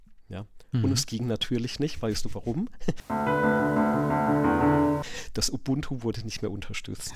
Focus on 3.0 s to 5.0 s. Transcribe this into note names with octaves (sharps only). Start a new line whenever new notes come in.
D2
D3 B4
D2
D3
D2
D3
D2
D3
E2
D3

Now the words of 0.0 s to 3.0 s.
Ja? Mhm. Und es ging natürlich nicht, weißt du warum?